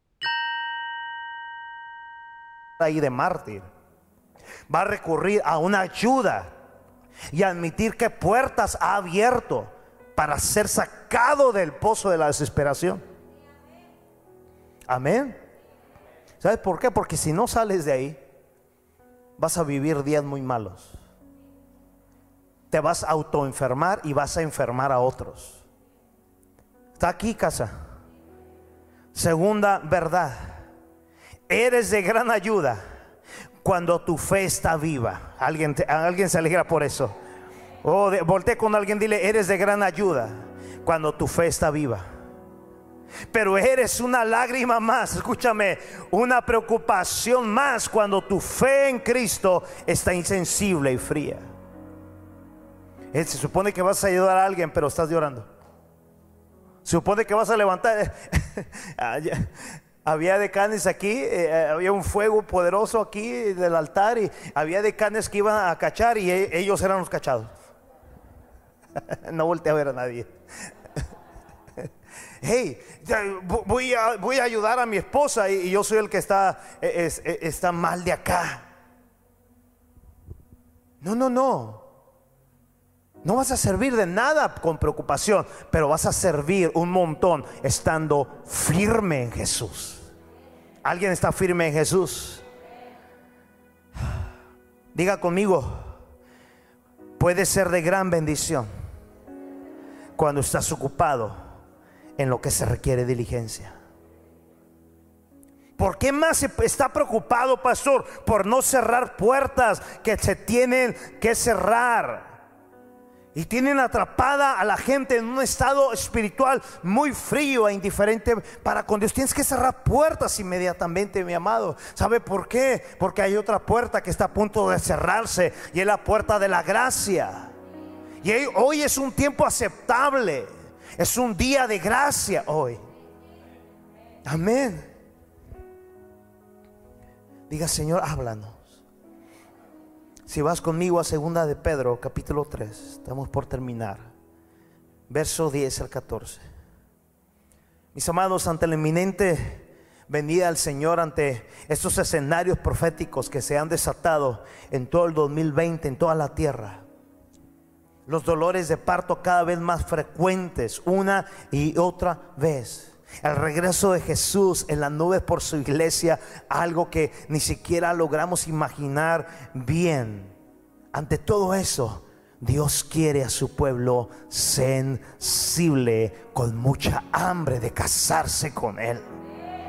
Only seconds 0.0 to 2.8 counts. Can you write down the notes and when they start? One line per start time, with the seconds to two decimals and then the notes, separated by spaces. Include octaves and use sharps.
0.22 A#5 G6 A#6 F#7